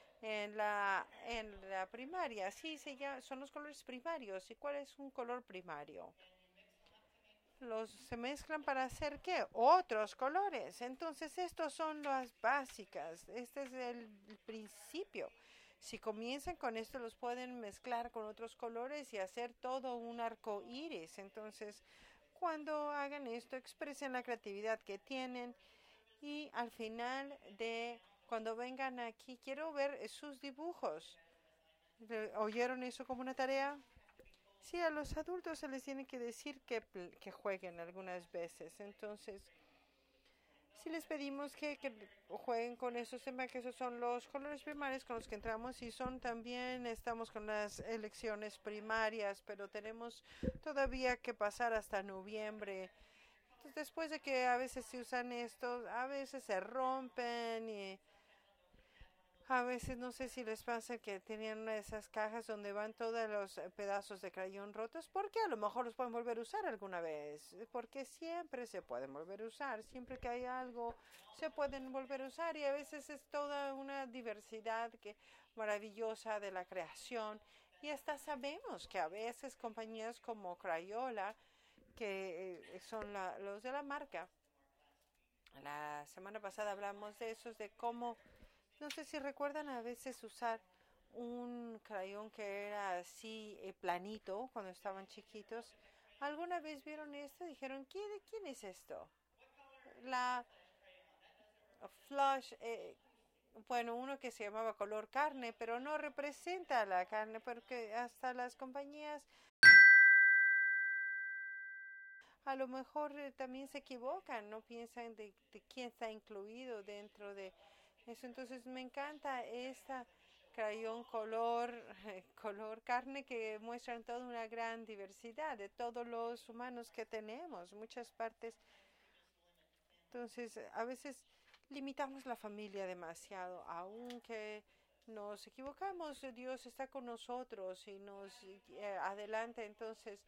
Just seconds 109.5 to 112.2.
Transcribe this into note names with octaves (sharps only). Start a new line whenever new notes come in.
G6 B6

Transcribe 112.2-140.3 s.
a lo mejor eh, también se equivocan, no piensan de, de quién está incluido dentro de eso. Entonces me encanta esta crayón color, color carne que muestran toda una gran diversidad de todos los humanos que tenemos, muchas partes. Entonces, a veces limitamos la familia demasiado, aunque nos equivocamos, Dios está con nosotros y nos eh, adelanta, entonces